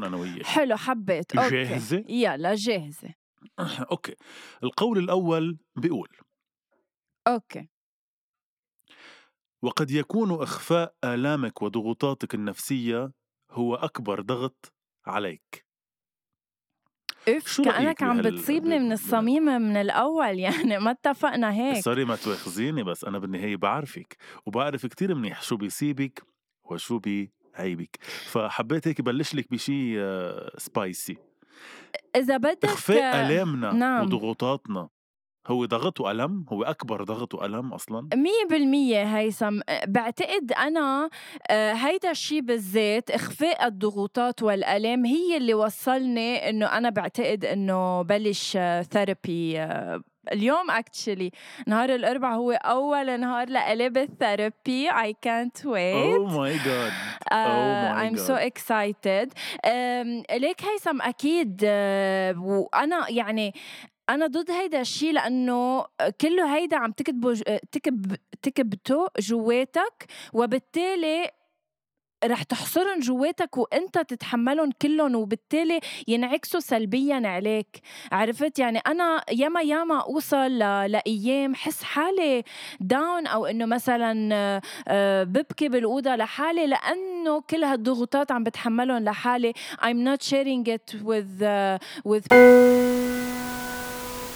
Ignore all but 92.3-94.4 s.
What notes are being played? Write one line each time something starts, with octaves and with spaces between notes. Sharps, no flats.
B3 B4 C7